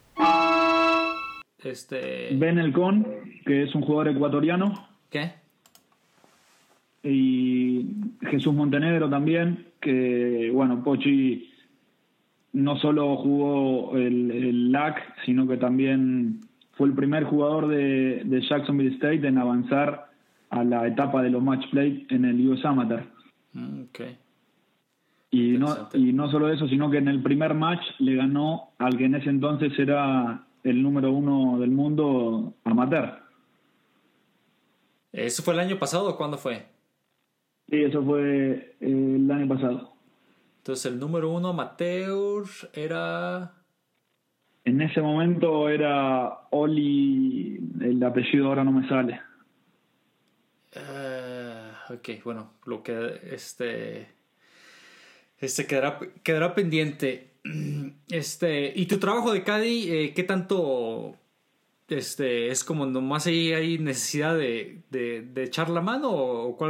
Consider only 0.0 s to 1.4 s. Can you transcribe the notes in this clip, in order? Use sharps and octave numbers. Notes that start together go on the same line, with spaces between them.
D#4 E4 G#5 C#6 D6 E6